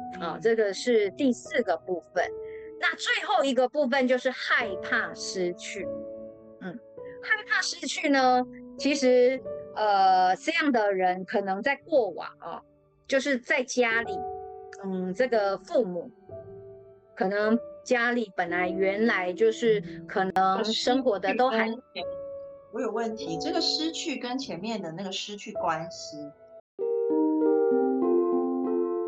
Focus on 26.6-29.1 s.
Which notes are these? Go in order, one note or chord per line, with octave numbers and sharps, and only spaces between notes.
G4 A#4
D#4
G4 A#4
C4
F4 A4
C4
F4 A4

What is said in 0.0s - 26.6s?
啊，这个是第四个部分。那最后一个部分就是害怕失去，嗯，害怕失去呢，其实呃这样的人可能在过往啊，就是在家里，嗯，这个父母。可能家里本来原来就是可能生活的都还，我有问题，这个失去跟前面的那个失去关系，